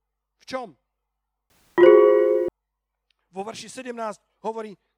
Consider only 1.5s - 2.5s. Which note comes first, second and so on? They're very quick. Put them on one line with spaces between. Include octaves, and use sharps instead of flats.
F4 F#4 C5 G#4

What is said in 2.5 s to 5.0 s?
Vo verši 17 hovorí,